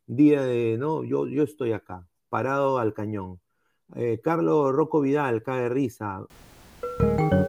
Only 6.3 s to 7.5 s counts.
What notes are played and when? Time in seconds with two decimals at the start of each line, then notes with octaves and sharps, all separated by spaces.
6.83 B4
7.00 D1 G#3 A#4
7.18 D#3 G#4 G5
7.32 F#2 D3 F#3 C#5